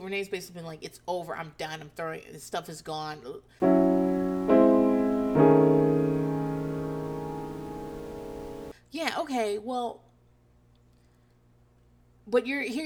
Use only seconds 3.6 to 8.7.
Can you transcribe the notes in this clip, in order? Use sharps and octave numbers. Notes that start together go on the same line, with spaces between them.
F#3 C#4 E4
G#3 C4 E4
D#3 A3 C#4 G#4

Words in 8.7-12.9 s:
Yeah. Okay. Well. But you're here.